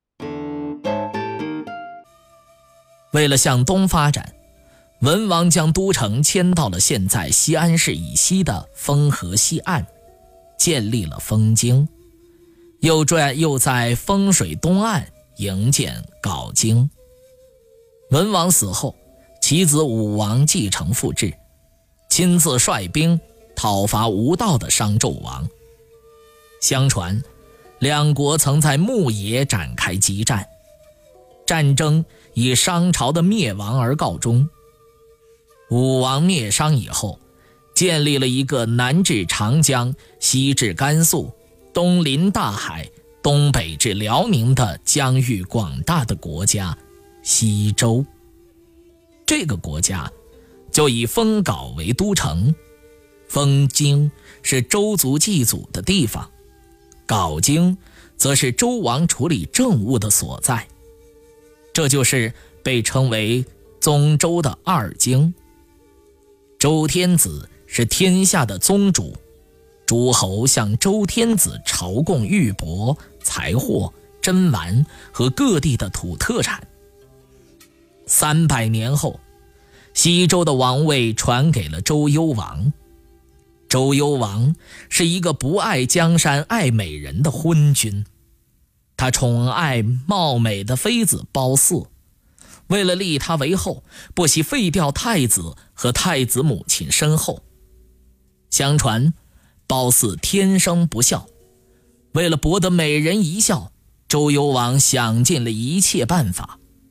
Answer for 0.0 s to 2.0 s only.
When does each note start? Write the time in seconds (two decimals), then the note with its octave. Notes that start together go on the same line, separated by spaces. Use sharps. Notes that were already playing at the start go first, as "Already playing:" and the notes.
0.20 E2 D3
0.84 G#2 G#3 C5 C#5 E5 A5
1.13 A2 G4 A5
1.39 D#3 A#3
1.67 F5